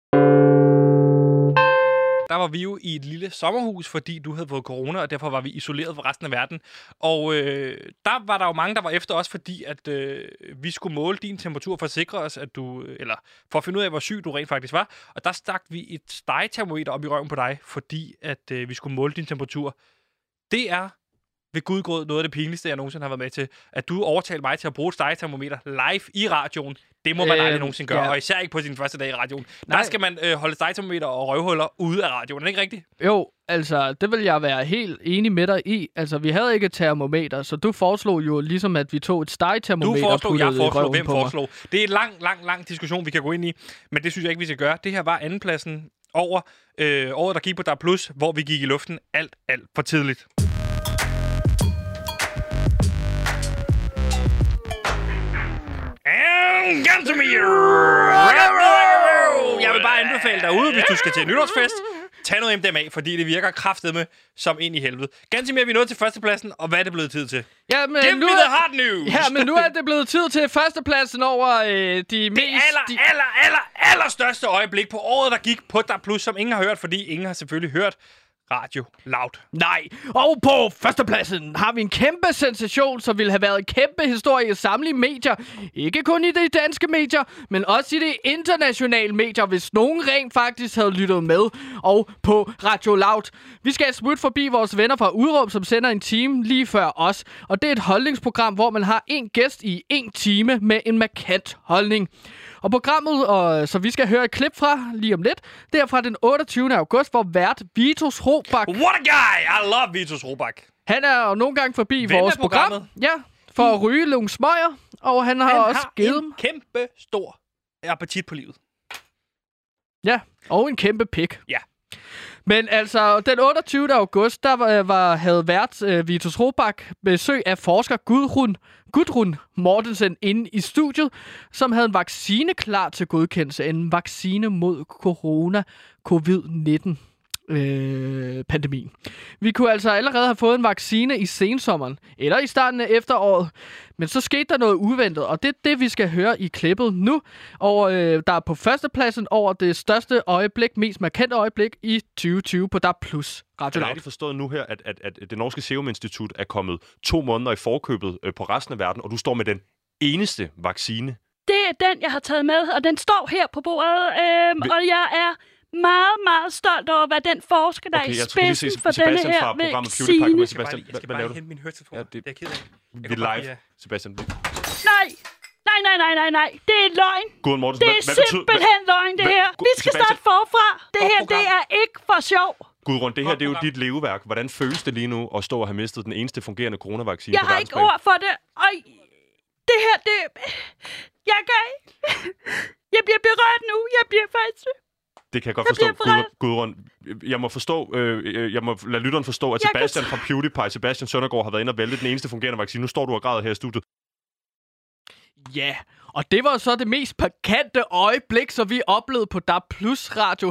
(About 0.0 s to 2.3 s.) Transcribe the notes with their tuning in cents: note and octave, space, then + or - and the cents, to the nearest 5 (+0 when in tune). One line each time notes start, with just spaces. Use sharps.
D3 -40 G4 +0 C5 -35
C5 +0 A5 +20